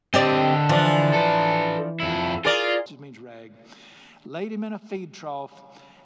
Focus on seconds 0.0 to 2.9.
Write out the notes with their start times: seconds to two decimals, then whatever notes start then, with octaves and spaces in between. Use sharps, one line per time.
0.14 D3 C4 G4 D5 D#5
0.69 E3 F3 D4
1.13 A4 B4
2.00 F2 E4
2.45 F4 G#4 A#4 D5